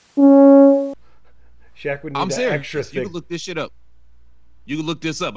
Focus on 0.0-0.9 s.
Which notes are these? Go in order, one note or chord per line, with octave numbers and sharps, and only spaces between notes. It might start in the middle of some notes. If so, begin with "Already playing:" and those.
C#4